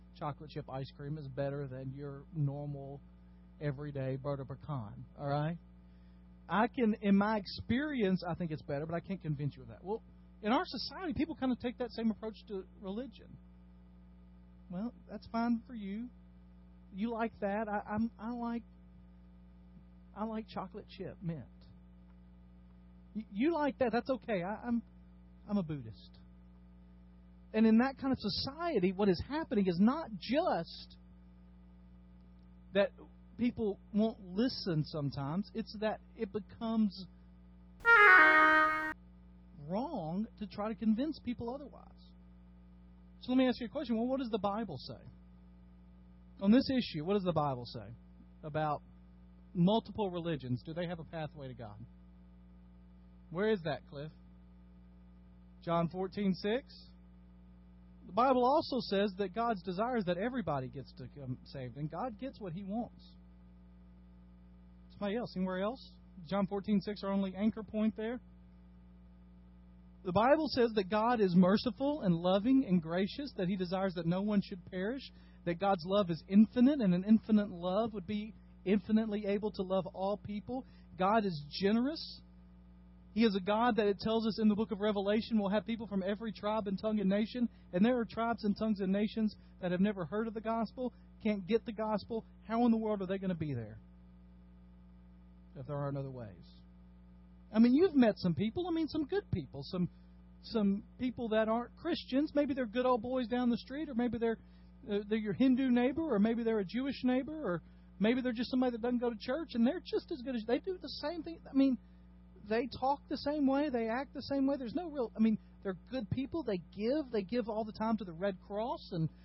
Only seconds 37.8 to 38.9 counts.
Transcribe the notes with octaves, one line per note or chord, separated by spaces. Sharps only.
A#4
G#4
F#4
D#4